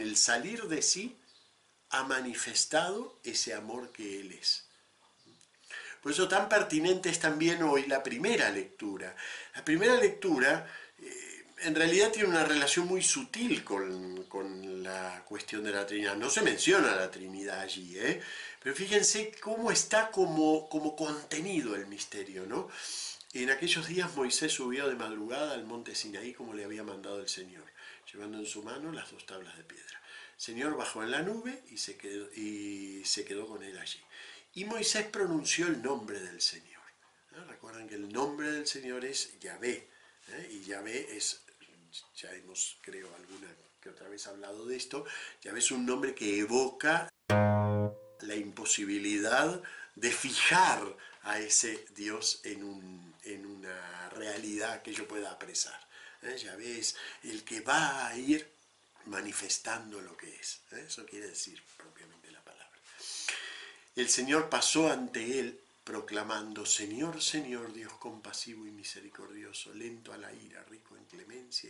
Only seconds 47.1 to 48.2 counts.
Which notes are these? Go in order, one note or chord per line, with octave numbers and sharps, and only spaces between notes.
G#2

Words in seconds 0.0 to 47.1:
el salir de sí, ha manifestado ese amor que Él es. Por eso tan pertinente es también hoy la primera lectura. La primera lectura eh, en realidad tiene una relación muy sutil con, con, la cuestión de la Trinidad. No se menciona la Trinidad allí, ¿eh? pero fíjense cómo está como, como contenido el misterio, ¿no? En aquellos días Moisés subió de madrugada al monte Sinaí como le había mandado el Señor, llevando en su mano las dos tablas de piedra. El Señor bajó en la nube y se quedó, y se quedó con él allí. Y Moisés pronunció el nombre del Señor. Recuerden que el nombre del Señor es Yahvé. ¿eh? Y Yahvé es, ya hemos creo alguna que otra vez hablado de esto, Yahvé es un nombre que evoca